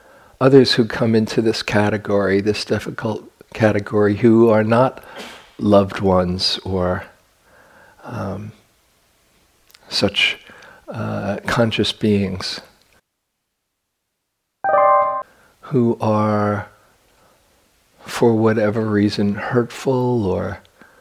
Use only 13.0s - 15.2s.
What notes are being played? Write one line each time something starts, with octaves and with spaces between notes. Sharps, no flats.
D5 D#5 G5 C6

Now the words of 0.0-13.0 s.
others who come into this category, this difficult category, who are not loved ones or um, such uh, conscious beings